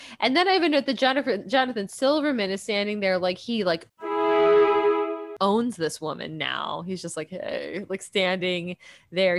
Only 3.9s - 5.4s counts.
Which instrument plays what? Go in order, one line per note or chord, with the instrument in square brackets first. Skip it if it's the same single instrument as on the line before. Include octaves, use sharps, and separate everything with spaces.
[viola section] E4 G#4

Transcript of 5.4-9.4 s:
owns this woman now. He's just like, hey, like standing there.